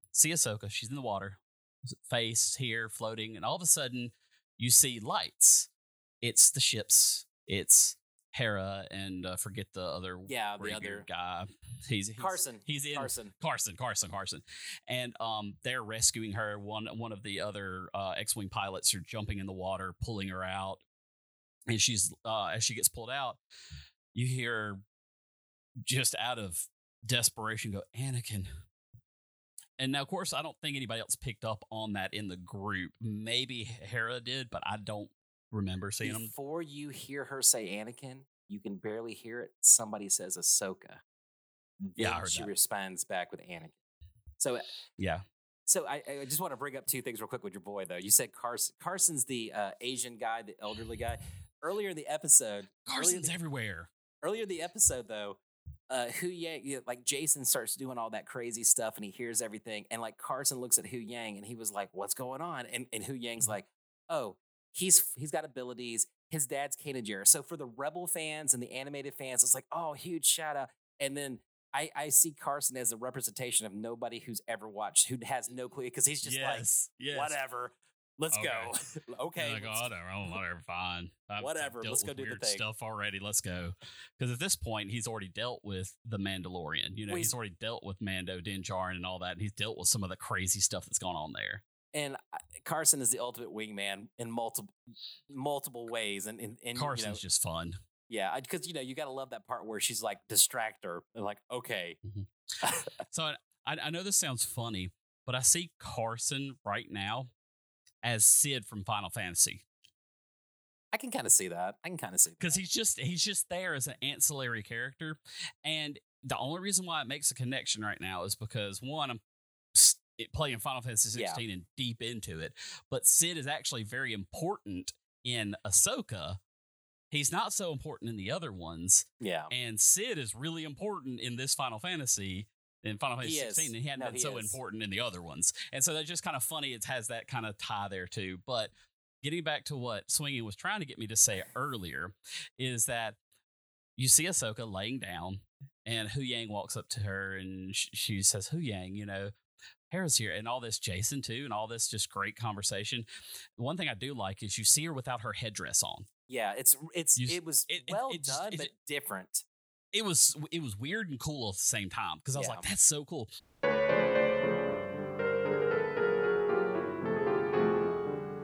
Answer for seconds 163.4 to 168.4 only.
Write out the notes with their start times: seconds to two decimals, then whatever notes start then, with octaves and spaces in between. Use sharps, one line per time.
163.63 D2 B4 C#5
163.89 C#3 F3 A3 C5 D5
164.15 D2 C5 D5
164.41 C#3 F3 A3
164.67 G2
164.93 D3 G3
165.19 G2 A#4 C5
165.45 D3 G3 G#4 A#4
165.62 A#4
165.71 A#1 A4 B4
165.97 A#2 F#3 G#4 A#4
166.23 A#1 F#4 G#4
166.49 A#2 F#3 F4 G4
166.75 G1 E4 F#4
167.01 F2 C3 F3 A3 A4
167.16 G#4
167.26 G1 F4 G4
167.52 F2 C3 F3 A3 F#4 G#4
167.79 F2
168.05 D3 G3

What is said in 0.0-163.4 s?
see Ahsoka. She's in the water, face here floating, and all of a sudden you see lights. It's the ships. It's Hera and uh, forget the other Yeah. The other guy. He's, he's Carson. He's in Carson. Carson, Carson, Carson, and um, they're rescuing her. One one of the other uh, X-wing pilots are jumping in the water, pulling her out, and she's uh, as she gets pulled out, you hear just out of desperation go, Anakin. And now, of course, I don't think anybody else picked up on that in the group. Maybe Hera did, but I don't remember seeing them. Before you hear her say Anakin, you can barely hear it. Somebody says Ahsoka. Then Yeah, she that. responds back with Anakin. So, Yeah, so I, I just want to bring up two things real quick with your boy though. You said Carson. Carson's the uh, Asian guy, the elderly guy. Earlier in the episode, Carson's earlier, everywhere. earlier in the episode though, uh, Huyang, you know, like Jacen starts doing all that crazy stuff and he hears everything, and like Carson looks at Huyang and he was like, "What's going on?" And and Huyang's like, "Oh, he's he's got abilities. His dad's Kanan Jarrus." So for the Rebel fans and the animated fans, it's like, "Oh, huge shout out!" And then. I, I see Carson as a representation of nobody who's ever watched, who has no clue, because he's just yes, yes. like, whatever, let's Okay. go. okay, Like, oh, whatever, oh, whatever, fine. I've- I've Whatever, let's go do the thing. Stuff already. Let's go. Because at this point, he's already dealt with the Mandalorian. You know, Well, he's he's- already dealt with Mando, Din Djarin, and all that. And he's dealt with some of the crazy stuff that's going on there. And uh, Carson is the ultimate wingman in multiple multiple ways, and and, and Carson's you know, just fun. yeah, because you know you got to love that part where she's like distract her, and like okay, mm-hmm. So I, I know this sounds funny, but I see Carson right now as Cid from Final Fantasy I can kind of see that. I can kind of see because he's just he's just there as an ancillary character, and the only reason why it makes a connection right now is because one, I'm it- playing Final Fantasy Yeah. 16 and deep into it, but Cid is actually very important in Ahsoka. He's not so important in the other ones, yeah, and Cid is really important in this Final Fantasy. In Final Fantasy He is. 16, and he hadn't No, been he so is. important in the other ones, and so that's just kind of funny. It has that kind of tie there too. But getting back to what Swinging was trying to get me to say earlier is that you see Ahsoka laying down, and Huyang walks up to her, and sh- she says, "Huyang, you know." Hera's here, and all this Jacen too, and all this just great conversation. One thing I do like is you see her without her headdress on. yeah. It's it's You it was it- well it done, but different. it was it was weird and cool at the same time because I was Yeah. like, that's so cool.